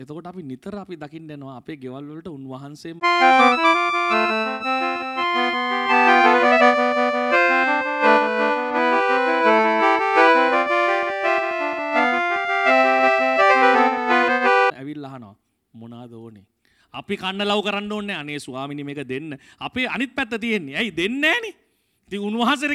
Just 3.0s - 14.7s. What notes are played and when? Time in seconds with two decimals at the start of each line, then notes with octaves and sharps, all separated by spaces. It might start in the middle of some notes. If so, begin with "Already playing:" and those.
3.03 F4 C6
3.21 C4 G5
3.39 B3 D6
3.51 E6
3.57 E4
3.64 D6
3.74 F4
3.93 F4
4.10 A3 E6
4.28 A3
4.45 C4
4.64 C4
4.81 F4
5.00 C4
5.17 F4 C6
5.35 B3
5.52 B3
5.71 G4
5.89 B3 A5
6.07 F4 G5
6.24 B3 A4
6.33 B4
6.42 B3 D5
6.51 E5
6.60 B3 D5
6.77 B3
6.96 B3
7.13 B3
7.31 F4 C5
7.49 C4
7.67 D4
7.84 D4
8.03 A3 B4
8.20 A3
8.39 D4
8.56 B3
8.74 E4 B4
8.92 G4
9.09 C4
9.27 E4
9.45 A3 A4
9.64 E4
9.82 G4
9.99 G4
10.16 E4 B4
10.35 C4
10.52 F4 D5
10.70 F4
10.87 G4
11.06 G4
11.24 F4 E5
11.41 F4
11.60 D4
11.77 D4
11.94 B3 F5
12.12 F4
12.30 G4
12.48 G4
12.66 C4 E5
12.84 G4
13.03 G4
13.20 C4
13.38 G4 D5
13.49 C5
13.55 C4
13.62 B4
13.73 B3 A4
13.91 B3
14.09 F4 B4
14.27 B3 C5
14.44 G4 B4